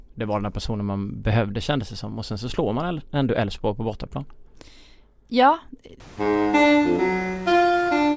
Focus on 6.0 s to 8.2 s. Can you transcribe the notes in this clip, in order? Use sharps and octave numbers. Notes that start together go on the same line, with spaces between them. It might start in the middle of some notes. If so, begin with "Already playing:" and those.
G#2
D4
F2
F#3
F4
D4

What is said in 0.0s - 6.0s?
det var den här personen man behövde kändes det som och sen så slår man ändå Elfsborg på bortaplan. Ja,